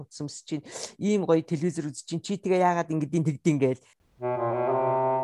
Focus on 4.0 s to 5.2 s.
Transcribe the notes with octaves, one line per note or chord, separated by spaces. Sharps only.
B2
A#2
B2
C3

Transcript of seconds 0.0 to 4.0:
хувцс өмс чинь ийм гоё телевизэр үз чинь чи тэгээ яагаад ингэдэм тэгдэм гээл